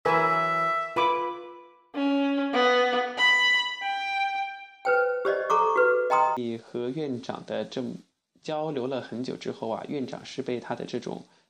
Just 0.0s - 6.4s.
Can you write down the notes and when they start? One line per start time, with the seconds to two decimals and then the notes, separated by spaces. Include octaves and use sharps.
0.06 E3 F#3 A#4 B4 E5 G#5
0.96 F4 B4 B5 D6
1.95 C#4
2.53 B3
3.18 B5
3.83 G5
4.85 B4 C5 G5
5.25 G4 C5 D5 D#5
5.50 A4 A#5 C#6 D6
5.76 F#4 B4
6.10 D#5 G5 A#5 C6 D#6